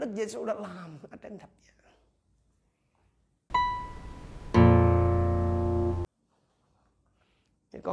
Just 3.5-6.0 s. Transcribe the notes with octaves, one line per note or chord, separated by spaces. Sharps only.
B5
F2 A#2 B5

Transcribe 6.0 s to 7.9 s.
Có